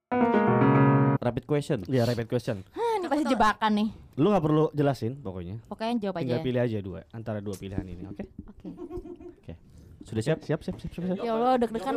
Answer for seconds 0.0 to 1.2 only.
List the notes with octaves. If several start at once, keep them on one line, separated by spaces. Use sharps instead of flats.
B3
A#3
G#3
B2
C#3
C#3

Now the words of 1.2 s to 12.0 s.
rapid question. Ya rapid question. Hah, ini pasti jebakan nih. Lu nggak perlu jelasin pokoknya. Pokoknya jawab aja. Tinggal pilih aja dua antara dua pilihan ini, oke? Oke. Oke. Sudah siap? Siap, siap, siap, siap. siap. Ya Allah, deg-degan